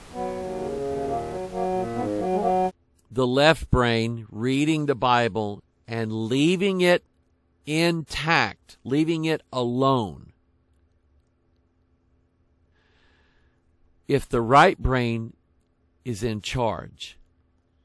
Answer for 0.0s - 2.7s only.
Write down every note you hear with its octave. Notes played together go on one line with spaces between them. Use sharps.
F#3 B3
D#2
C#3
D#2
A#2 A#3
F#3
F#3 A#3
A#2
G#2 B3
F#3 A#3
G#3
F#3 A#3